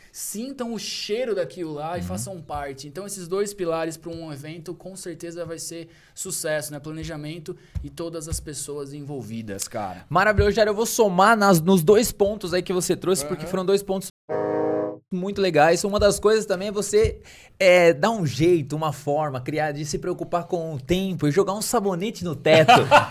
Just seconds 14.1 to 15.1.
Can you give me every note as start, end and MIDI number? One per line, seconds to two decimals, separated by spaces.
14.29 14.89 44
14.29 14.89 47
14.29 14.89 51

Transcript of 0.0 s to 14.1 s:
sintam o cheiro daquilo lá e Uhum. façam parte. Então, esses dois pilares para um evento, com certeza vai ser sucesso, né? Planejamento e todas as pessoas envolvidas, cara. Maravilhoso, Jair. Eu vou somar nas- nos dois pontos aí que você trouxe, porque foram dois pontos